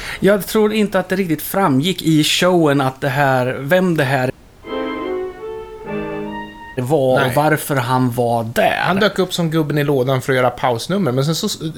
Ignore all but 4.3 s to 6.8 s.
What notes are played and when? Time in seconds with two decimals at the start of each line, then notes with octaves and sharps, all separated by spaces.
4.65 C4 D#4 E4 G#4 A4 C6
5.04 F#4
5.40 A4
5.85 D#3 G#3 D5 A5
6.28 A#5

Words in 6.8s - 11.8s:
var Nej. och varför han var där. Han dök upp som gubben i lådan för att göra pausnummer, men sen så